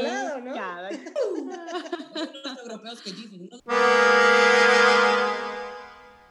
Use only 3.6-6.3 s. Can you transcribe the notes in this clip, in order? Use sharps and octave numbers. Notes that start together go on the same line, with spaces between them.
G#3 A#3 B3